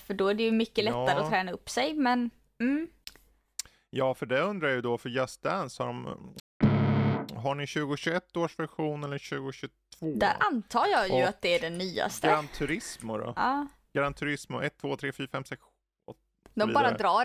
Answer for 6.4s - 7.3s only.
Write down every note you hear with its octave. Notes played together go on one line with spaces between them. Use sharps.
G#2 C#3 G#3 A3